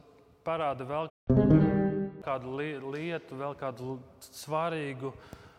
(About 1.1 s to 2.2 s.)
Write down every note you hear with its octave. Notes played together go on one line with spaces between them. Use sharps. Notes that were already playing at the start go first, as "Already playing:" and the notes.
C3
G#3
C#3
D#3
G3